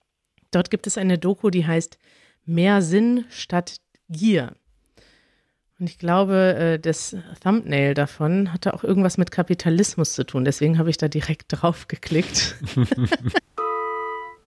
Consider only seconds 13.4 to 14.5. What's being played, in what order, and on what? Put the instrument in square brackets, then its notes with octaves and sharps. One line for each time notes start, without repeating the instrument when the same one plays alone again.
[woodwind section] F4 B5 [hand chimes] A4 D#6 E6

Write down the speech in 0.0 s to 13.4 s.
Dort gibt es eine Doku, die heißt Mehr Sinn statt Gier. Und ich glaube, äh, das Thumbnail davon hatte auch irgendwas mit Kapitalismus zu tun. Deswegen habe ich da direkt drauf geklickt.